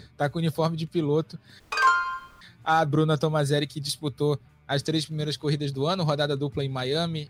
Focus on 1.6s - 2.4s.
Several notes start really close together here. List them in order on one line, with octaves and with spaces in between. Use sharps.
D#6 G6 C6 F6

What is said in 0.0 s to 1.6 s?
Tá com o uniforme de piloto.